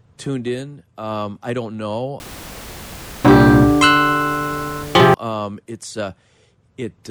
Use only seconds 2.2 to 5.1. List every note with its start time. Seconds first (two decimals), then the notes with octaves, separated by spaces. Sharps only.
3.25 C2 A#2 D3 G4
3.81 C6 E6 F#6
4.95 C3 F3 G4 G#4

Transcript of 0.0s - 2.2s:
tuned in? Um, I don't know.